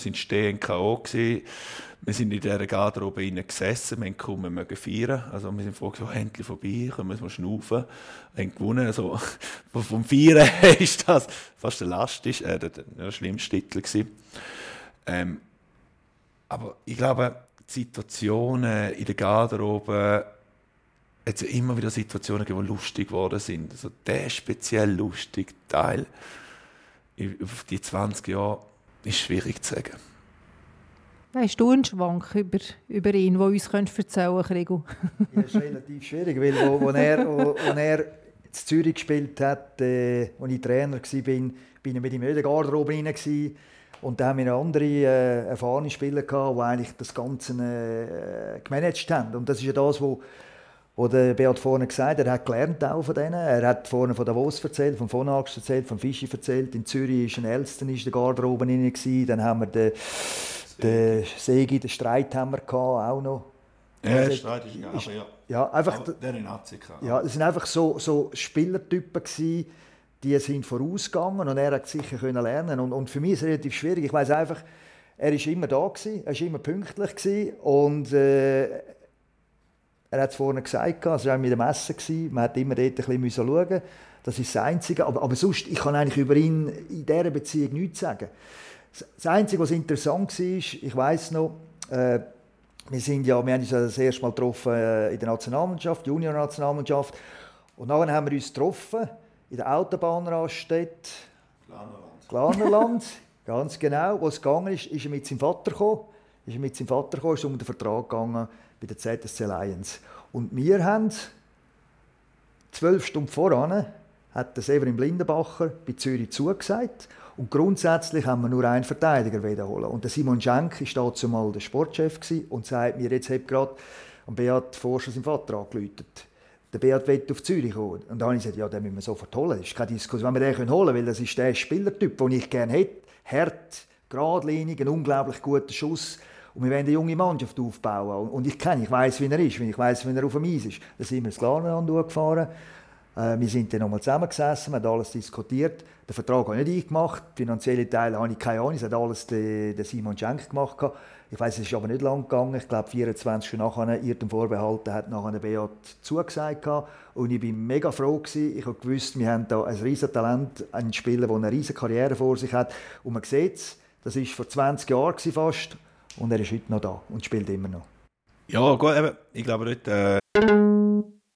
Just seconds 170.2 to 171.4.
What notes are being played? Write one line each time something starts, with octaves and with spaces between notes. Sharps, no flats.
G#3
A3
G#3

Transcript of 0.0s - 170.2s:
sind stehen K.O. Wir sind in dieser Garderobe innen gesessen, wir haben kaum mehr mögen feiern. Also, wir sind froh, so, endlich vorbei, können wir mal schnaufen. Wir haben gewonnen, also, vom Feiern ist das fast der Last, ist, äh, der, der schlimmste Titel gewesen. Ähm, aber ich glaube, die Situationen in der Garderobe, es immer wieder Situationen gegeben, die lustig geworden sind. Also der speziell lustige Teil auf die 20 Jahre ist schwierig zu sagen. Hast du einen Schwank über, über ihn, den uns erzählen könntest, Ja, das ist relativ schwierig, weil wo, wo er, wo, wo er in Zürich gespielt hat, äh, als ich Trainer war, bin, bin ich mit ihm in der Garderobe rein. Gewesen. Und da haben wir andere äh, erfahrene Spieler gehabt, die eigentlich das Ganze äh, gemanagt haben. Und das ist ja das, was wo der Beat vorne gesagt hat, er hat gelernt auch von denen. Er hat vorne von Davos erzählt, von Vonax erzählt, von Fischi erzählt. In Zürich war ein Elston in der Garderobe drin. Dann haben wir den, den Segi, den Streit haben wir gehabt, auch noch. Ja, also, Streit ist, aber ja. Ja, einfach, aber der in Azika. Ja, das sind einfach so, so Spielertypen gewesen, die sind vorausgegangen und er hat sicher können lernen und, und für mich ist es relativ schwierig. Ich weiß einfach, er ist immer da gewesen, er ist immer pünktlich gewesen und äh, er hat es vorhin gesagt, es war auch mit dem Essen, man hat immer dort ein bisschen schauen das ist das Einzige, aber, aber sonst, ich kann eigentlich über ihn in dieser Beziehung nichts sagen. Das Einzige, was interessant war, ich weiß noch, äh, wir, sind ja, wir haben uns das erste Mal getroffen äh, in der Nationalmannschaft, Junior-Nationalmannschaft, und dann haben wir uns getroffen in der Autobahnraststätte Glanerland. Glanerland, ganz genau. Wo es gegangen ist, ist er mit seinem Vater gekommen. Ist er mit seinem Vater gekommen, ist um den Vertrag gegangen bei der ZSC Lions. Und wir haben zwölf Stunden voran hat der Severin Blindenbacher bei Zürich zugesagt. Und grundsätzlich haben wir nur einen Verteidiger wiederholen. Und der Simon Schenk war dazu mal der Sportchef und sagt mir, jetzt hat gerade am Beat Forscher seinen Vater angeläutet. Der Beat will auf Zürich kommen. Und dann habe ich gesagt, ja, den müssen wir sofort holen. Das ist keine Diskussion, wenn wir den holen können, weil das ist der Spielertyp, den ich gerne hätte. Hart, geradlinig, ein unglaublich guter Schuss. Und wir wollen eine junge Mannschaft aufbauen. Und ich kenne, ich weiß, wie er ist, ich weiß, wie er auf dem Eis ist. Da sind wir ins Glarnerland gefahren. Äh, wir sind dann nochmal zusammengesessen, wir haben alles diskutiert. Den Vertrag habe ich nicht eingemacht, die finanziellen Teile habe ich keine Ahnung, das hat alles der, der Simon Schenk gemacht. Ich weiß, es ist aber nicht lang gegangen. Ich glaube, 24 Stunden nachher, Irrtum vorbehalten, hat nachher Beat zugesagt. Und ich war mega froh. Gewesen. Ich habe gewusst, wir haben hier ein riesen Talent, einen Spieler, der eine riesige Karriere vor sich hat. Und man sieht es, das war vor 20 Jahren fast. Und er ist heute noch da und spielt immer noch. Ja, gut, eben, ich glaube, dort, äh,